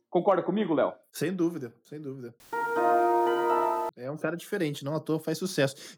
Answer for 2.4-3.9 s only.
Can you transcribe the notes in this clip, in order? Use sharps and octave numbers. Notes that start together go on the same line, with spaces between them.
A#4
D#4 F4 D#5
A#4 B5
E5 A5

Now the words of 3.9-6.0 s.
É um cara diferente, não à toa faz sucesso.